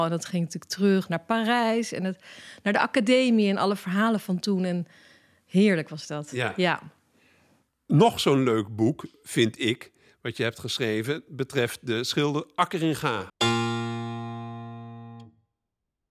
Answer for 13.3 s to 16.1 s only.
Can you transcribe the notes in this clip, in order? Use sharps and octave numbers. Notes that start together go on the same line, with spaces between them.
A#2 F4 F5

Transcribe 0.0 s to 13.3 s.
En dat ging natuurlijk terug naar Parijs en het, naar de academie en alle verhalen van toen. En heerlijk was dat. Ja. ja. Nog zo'n leuk boek, vind ik, wat je hebt geschreven, betreft de schilder Akkeringa.